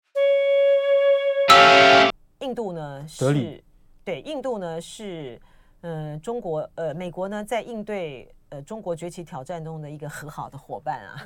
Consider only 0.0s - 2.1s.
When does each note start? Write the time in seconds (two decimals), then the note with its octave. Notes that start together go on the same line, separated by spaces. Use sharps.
0.15 C#5
1.50 A3 C#4 G4 F5 E6